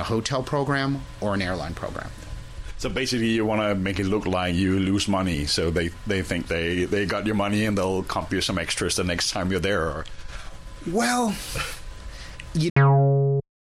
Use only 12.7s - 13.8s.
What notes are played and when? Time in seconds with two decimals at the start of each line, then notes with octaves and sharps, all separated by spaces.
12.76 C#3